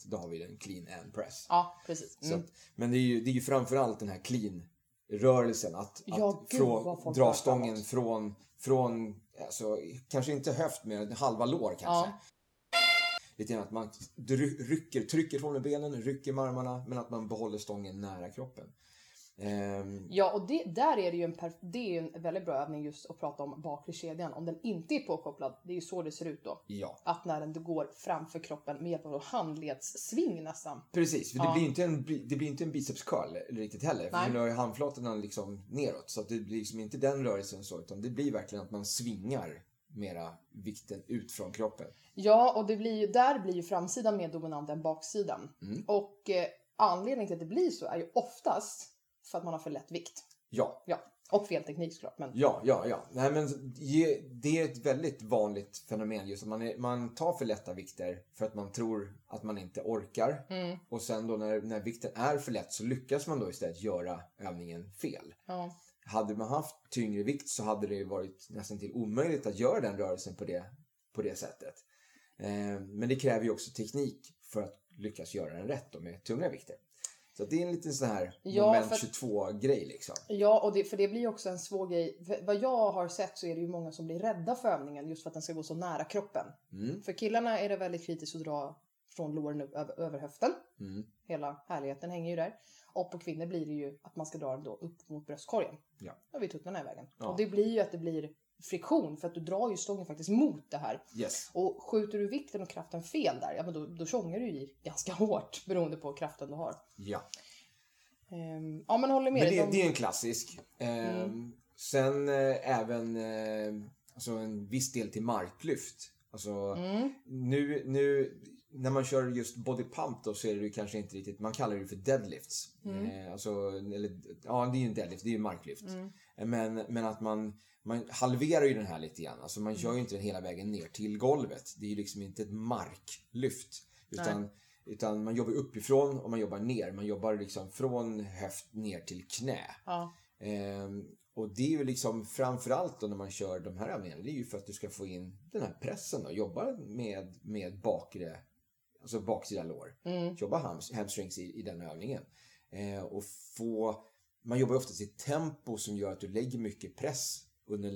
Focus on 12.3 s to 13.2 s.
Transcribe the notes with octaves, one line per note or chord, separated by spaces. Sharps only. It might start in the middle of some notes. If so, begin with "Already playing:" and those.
F5